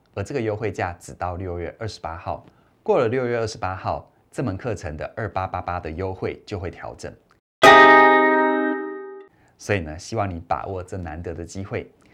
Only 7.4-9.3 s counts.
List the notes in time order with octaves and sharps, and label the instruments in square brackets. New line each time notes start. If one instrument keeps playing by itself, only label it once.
[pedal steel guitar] C4 D#4 [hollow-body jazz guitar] G4 G#4 E5 [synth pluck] D#6 A#6